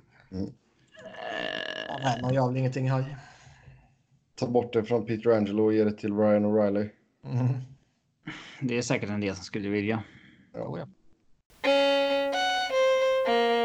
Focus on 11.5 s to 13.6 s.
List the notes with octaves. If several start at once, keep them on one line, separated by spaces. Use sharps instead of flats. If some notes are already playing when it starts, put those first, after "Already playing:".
C#4
F#5
C5
A#3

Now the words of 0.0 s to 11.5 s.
Ja, nej, man gör väl ingenting här. Ta bort det från Peter Angelo och ge det till Ryan O'Reilly. Mm. Det är säkert en del som skulle vilja. Oh, ja.